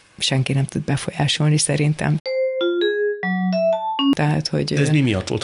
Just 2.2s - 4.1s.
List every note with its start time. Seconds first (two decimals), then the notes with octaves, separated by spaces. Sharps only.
2.26 C5
2.61 F4
2.81 G#4
3.23 F#3
3.53 E5
3.73 A5
3.99 C#4